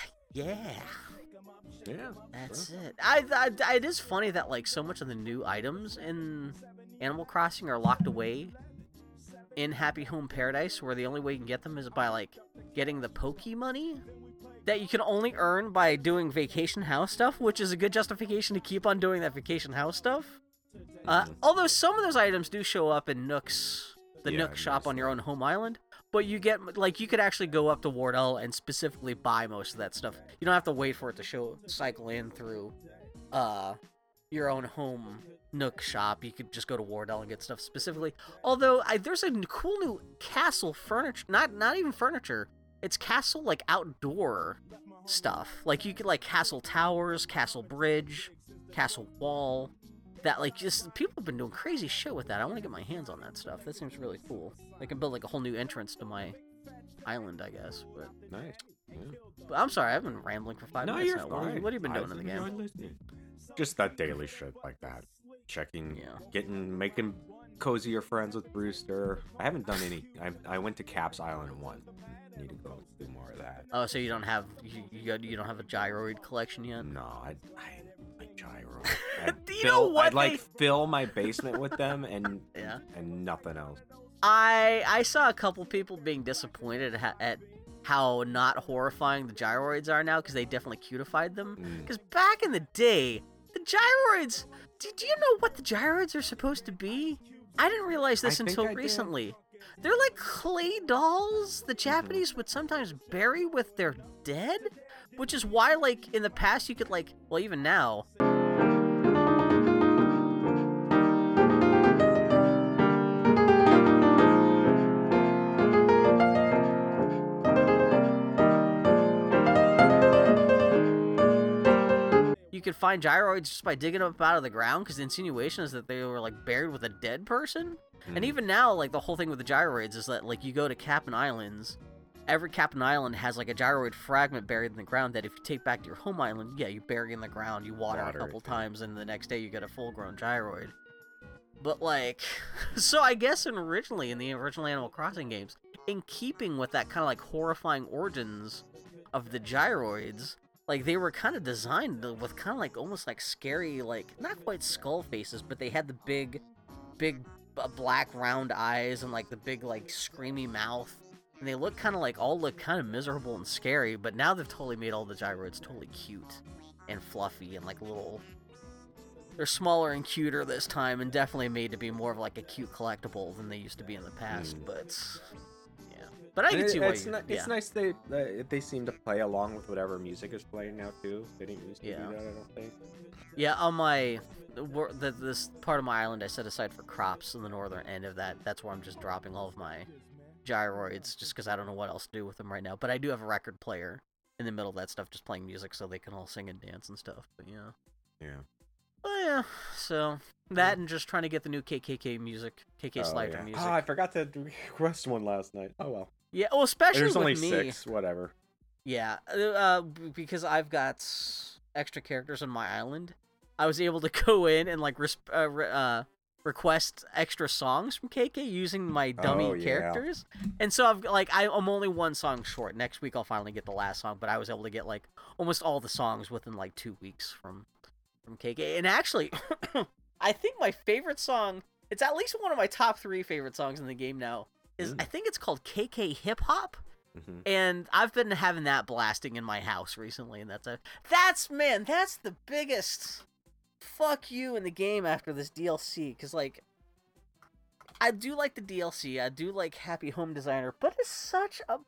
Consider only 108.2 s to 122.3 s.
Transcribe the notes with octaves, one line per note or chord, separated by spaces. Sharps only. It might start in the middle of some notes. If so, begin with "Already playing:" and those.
Already playing: C3 F3 G#3 D4
D#3 G3 A#3
D3 G#3 F4
D4
D#4
D#4
A#2 G#3 D#4
F4
D#4
D3 G3 A#3 D#4
D3 F3 A#3
D#3 G3 A#3 D#4
A#2 F3 G#3 G4
D#4
F4
G4
C3 D#3 G#3 G4
D#5
D#5
C3 D#3 G3 D5
D3 G3 A#3
A#2 G#3 A#4
G#4
G4
G4
D#4
A#2 G3 A#3 F4
D#4
D4
A#2 F3 G#3 D#4
C3 F3 G#3
C3 F3 A#3 F4
A#2 G#3 F4
G#4
A#4
A#2 F3 A#3 D5
F5
D#5
C3 F3 A#3 D#5
D3 F3 G#3
C3 D#3 G3 A#3 D#5
C5
G#4
C5
C3 G3 A#3 D5
D#3 G3 A#3 D#5
A#2 F3 G#3 D5
D#3 G3 A#3 C5
F5
D#5
C3 F3 G#3 F5
D#5
C5
D5
A#2 G#3 D#5
D5
C5
D5
D#3 G#3
A#2 G#3 D5
A#2 G3 A#3 C5
C5
D3 G#3 G#4